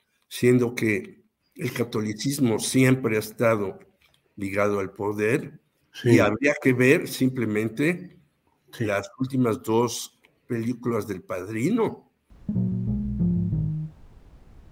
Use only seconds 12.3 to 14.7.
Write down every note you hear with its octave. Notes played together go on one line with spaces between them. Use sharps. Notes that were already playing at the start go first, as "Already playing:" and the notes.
G#3
A#2 F#3
A#2
B1 G#3
B1
G#2 F3
G#2
A#1 D#3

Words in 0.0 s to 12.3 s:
siendo que el catolicismo siempre ha estado ligado al poder y habría que ver simplemente las últimas dos películas del Padrino,